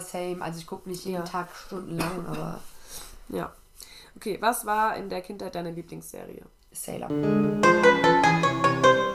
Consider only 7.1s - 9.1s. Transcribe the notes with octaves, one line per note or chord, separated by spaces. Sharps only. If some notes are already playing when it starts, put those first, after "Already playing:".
Already playing: D3
G#3
G#3
F3 C5
C#4 B4
F3 A4
E3 G#4
C3 C#5
C3 C#5
G3 C5